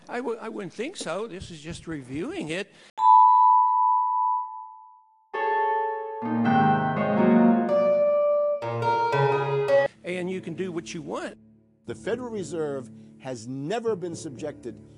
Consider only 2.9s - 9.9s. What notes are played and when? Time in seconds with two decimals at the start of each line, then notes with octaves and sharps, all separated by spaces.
2.98 A5 B5
5.33 G#4 A4 C#5 G#5 A5
6.22 A#2 D#4
6.44 G#2 C3 D#3 E5 G5 F#6
6.96 F3 G#3 C5 C#5 D#5
7.16 F#3 A#3 F4 F#4
7.69 D5
8.62 A#2
8.82 A#4
9.12 C#3
9.32 G#4
9.68 C#4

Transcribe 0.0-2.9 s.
I w- I wouldn't think so. This is just reviewing it,